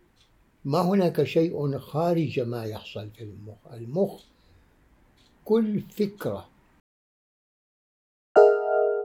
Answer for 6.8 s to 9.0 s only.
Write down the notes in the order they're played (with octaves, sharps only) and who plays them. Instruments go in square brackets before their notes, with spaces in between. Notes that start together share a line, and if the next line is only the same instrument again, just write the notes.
[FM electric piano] G#4 A#4 D#5 E5 F#5 F6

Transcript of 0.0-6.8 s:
ما هناك شيء خارج ما يحصل في المخ. المخ كل فكرة